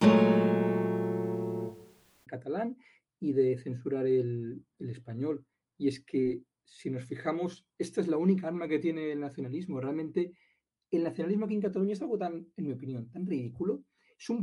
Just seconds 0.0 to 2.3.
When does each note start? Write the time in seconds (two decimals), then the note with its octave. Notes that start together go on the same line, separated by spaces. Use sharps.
0.01 A#2 F#3 G#3 A3 C#5